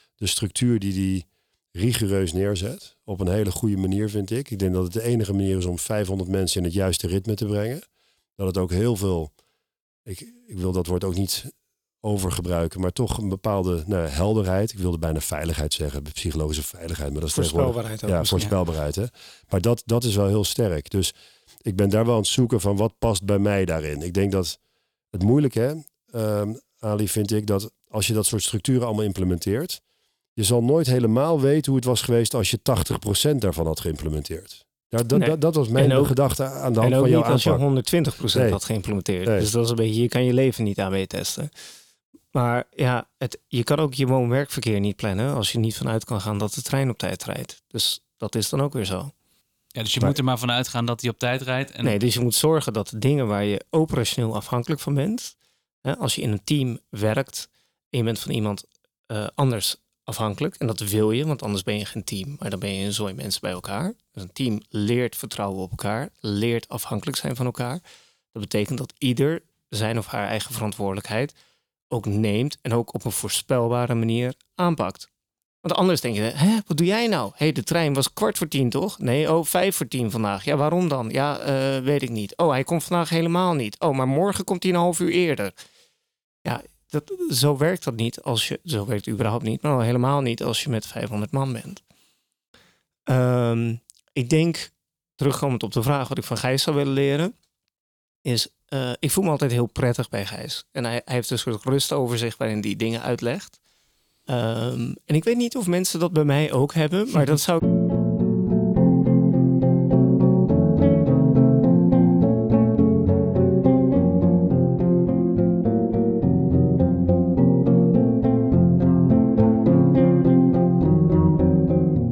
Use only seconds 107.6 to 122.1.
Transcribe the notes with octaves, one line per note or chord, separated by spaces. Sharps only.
A#2 F3 A3 C#4
A#2 F3 A3 C#4
A#2 F#3 A3
A#2 F#3 A3
C3 F3 A3 C4
C3 F3 A3 C4
C3 F3 C4
C3 F3 C4
C3 F#3 A3 C4
C3 F#3 A3 C4
F2 D#3 A3 C#4
F2 D#3 A3 C#4
C3 D#3 A3 C4
C3 D#3 A3 C4
A#2 F3 C4
A#2 F3 C4
A#2 A3 C#4
A#2 A3 C#4
F#2 C#3 A3 C#4
F#2 C#3 A3 C#4
C3 F#3 C4
C3 F#3 C4
F#2 F3 A#3 C#4
F#2 F3 A#3 C#4
C3 F3 C4
C3 F3 C4
A2 F3 C4
A2 F3 C4
A2 F#3 A#3
A2 F#3 A#3
F2 C3 D#3 F#3
F2 C3 D#3 F#3
F#2 F3 C4
F#2 F3 C4
C3 F3 A#3 C#4
C3 F3 A#3 C#4
A#2 A3 C4
A#2 A3 C4
F2 C3 F3
F2 C3 F3
A2 A3 C4
A2 A3 C4
C#3 F3 C4
C#3 F3 C4
C3 F3 C4
C3 F3 C4
F2 D#3 F#3
F2 D#3 F#3
F2 D#3 F#3 C4
F2 D#3 F#3 C4
A#2